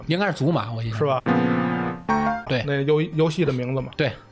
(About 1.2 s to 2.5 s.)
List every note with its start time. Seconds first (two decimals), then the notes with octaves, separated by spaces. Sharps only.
1.26 A#2 C#3 F3 B3 C4
2.08 D2 A3 G5 A#5 C#6 G6
2.27 F5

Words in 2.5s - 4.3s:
对那游游戏的名字嘛。对，